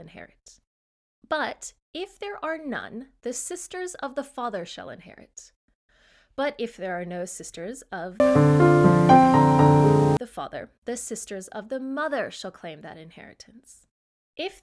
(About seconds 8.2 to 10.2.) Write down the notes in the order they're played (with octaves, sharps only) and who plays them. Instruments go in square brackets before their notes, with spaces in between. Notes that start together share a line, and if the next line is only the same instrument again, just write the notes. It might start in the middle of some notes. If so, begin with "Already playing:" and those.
Already playing: [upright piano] C4 D5
D3
F4
F3
C4 G5
D3 A#5
D3 A#5
G#3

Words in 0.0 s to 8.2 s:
inherit. But if there are none, the sisters of the father shall inherit. But if there are no sisters of